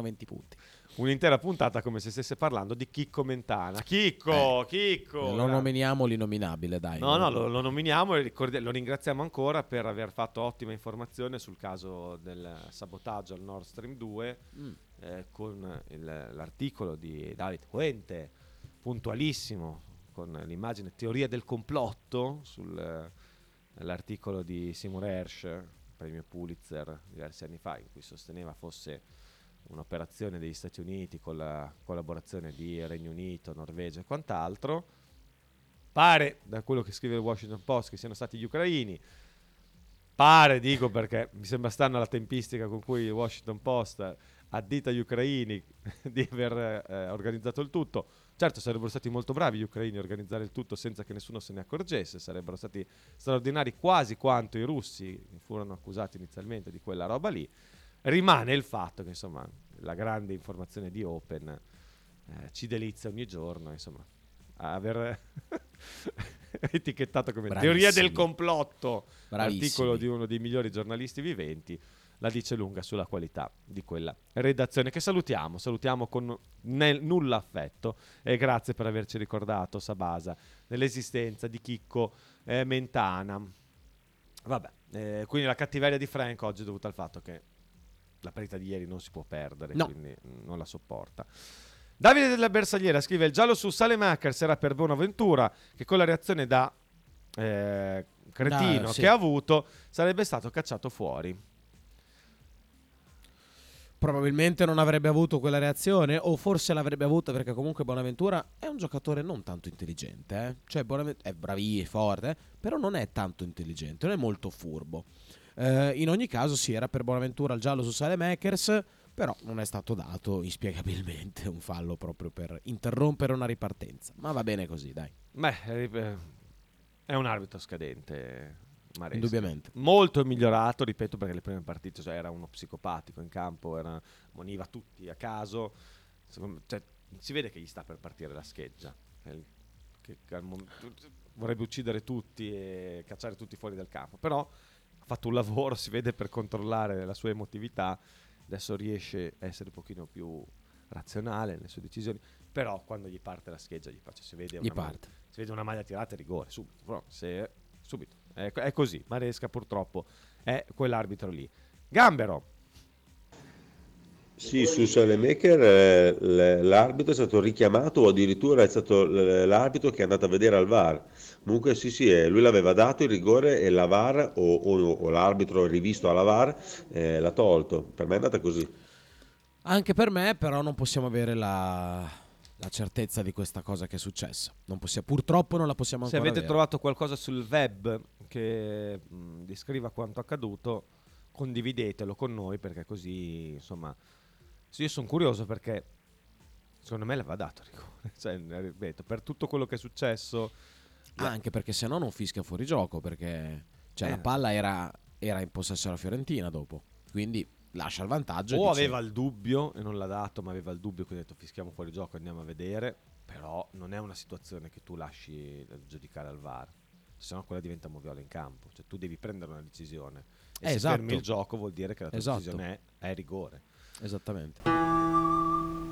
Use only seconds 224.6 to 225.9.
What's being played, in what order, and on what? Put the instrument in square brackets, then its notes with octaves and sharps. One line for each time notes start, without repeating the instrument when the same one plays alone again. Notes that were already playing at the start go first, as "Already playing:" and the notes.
[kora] E3 [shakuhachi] D6